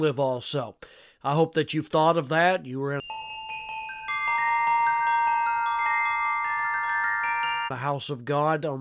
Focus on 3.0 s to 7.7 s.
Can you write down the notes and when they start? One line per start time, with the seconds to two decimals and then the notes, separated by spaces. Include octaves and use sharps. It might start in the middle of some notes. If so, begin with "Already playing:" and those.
Already playing: F7
3.10 A5
3.30 A5
3.49 A5 D#7
3.69 A5
3.89 G6
4.08 D6 C7
4.28 A#5
4.38 A#6
4.48 A#5
4.67 A#5
4.87 G6
5.07 A#5
5.27 A5
5.46 F6
5.66 D6
5.79 C7
5.86 A5 A#6
6.05 D6
6.25 A5
6.44 A#5 A6
6.59 A6
6.64 F6
6.74 G6
6.83 A#5
6.89 A6
7.04 F6 A#6
7.24 A#5 D7
7.43 F6 F7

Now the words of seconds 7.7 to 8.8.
a house of God on